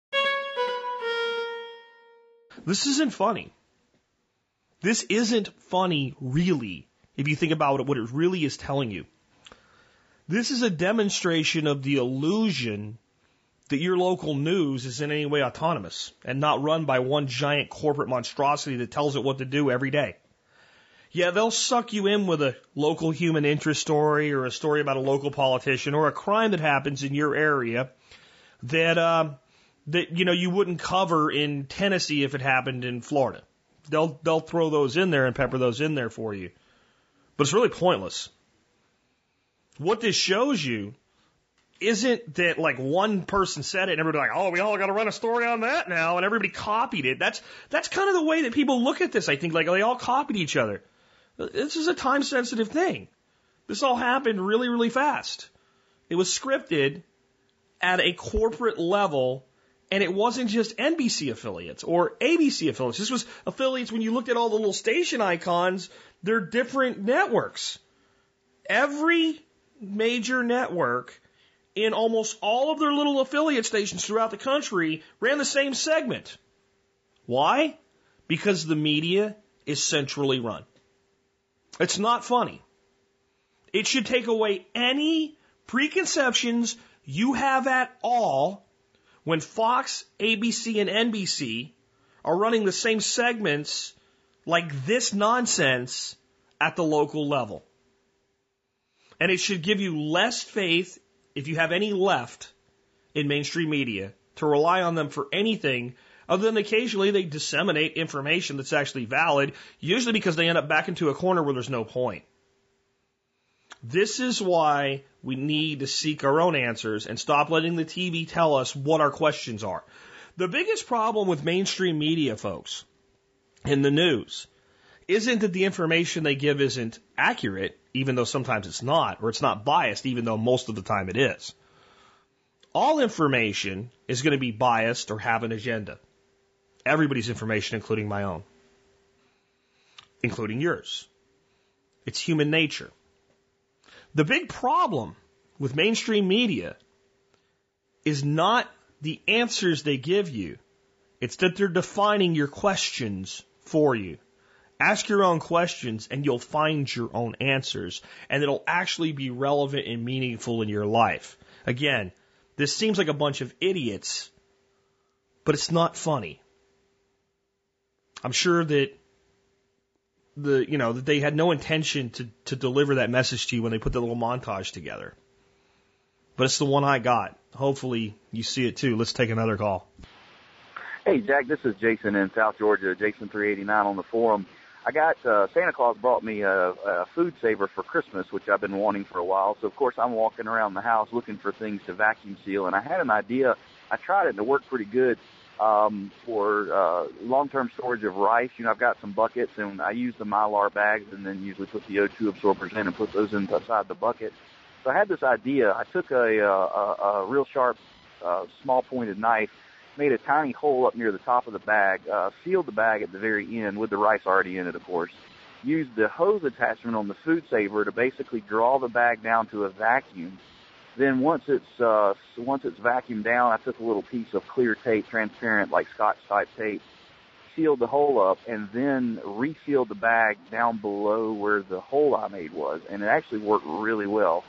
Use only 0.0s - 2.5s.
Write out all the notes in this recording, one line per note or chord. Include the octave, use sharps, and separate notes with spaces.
C#5
B4
A#4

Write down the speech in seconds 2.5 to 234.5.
this isn't funny. This isn't funny, really, if you think about what it really is telling you. This is a demonstration of the illusion that your local news is in any way autonomous and not run by one giant corporate monstrosity that tells it what to do every day. Yeah, they'll suck you in with a local human interest story or a story about a local politician or a crime that happens in your area that uh, that you know you wouldn't cover in Tennessee if it happened in Florida. They'll they'll throw those in there and pepper those in there for you. But it's really pointless. What this shows you isn't that like one person said it and everybody like, oh, we all got to run a story on that now, and everybody copied it. That's that's kind of the way that people look at this. I think like they all copied each other. This is a time sensitive thing. This all happened really really fast. It was scripted at a corporate level and it wasn't just NBC affiliates or ABC affiliates. This was affiliates when you looked at all the little station icons, they're different networks. Every major network in almost all of their little affiliate stations throughout the country ran the same segment. Why? Because the media is centrally run. It's not funny. It should take away any preconceptions you have at all when Fox, ABC, and NBC are running the same segments like this nonsense at the local level. And it should give you less faith, if you have any left, in mainstream media to rely on them for anything other than occasionally they disseminate information that's actually valid, usually because they end up back into a corner where there's no point. This is why we need to seek our own answers and stop letting the TV tell us what our questions are. The biggest problem with mainstream media, folks, in the news, isn't that the information they give isn't accurate, even though sometimes it's not, or it's not biased, even though most of the time it is. All information is going to be biased or have an agenda. Everybody's information, including my own, including yours. It's human nature. The big problem with mainstream media is not the answers they give you. It's that they're defining your questions for you. Ask your own questions and you'll find your own answers and it'll actually be relevant and meaningful in your life. Again, this seems like a bunch of idiots, but it's not funny. I'm sure that the you know that they had no intention to to deliver that message to you when they put the little montage together. But it's the one I got. Hopefully you see it too. Let's take another call. Hey Jack, this is Jason in South Georgia, Jason three eighty nine on the forum. I got uh, Santa Claus brought me a, a FoodSaver for Christmas, which I've been wanting for a while. So of course I'm walking around the house looking for things to vacuum seal, and I had an idea. I tried it and it worked pretty good um, for uh, long-term storage of rice. You know, I've got some buckets, and I use the mylar bags, and then usually put the O2 absorbers in and put those inside the bucket. So I had this idea. I took a, a, a real sharp, uh, small pointed knife, made a tiny hole up near the top of the bag, uh, sealed the bag at the very end with the rice already in it, of course. Used the hose attachment on the FoodSaver to basically draw the bag down to a vacuum then once it's uh, once it's vacuumed down, I took a little piece of clear tape, transparent like Scotch type tape, sealed the hole up, and then resealed the bag down below where the hole I made was, and it actually worked really well.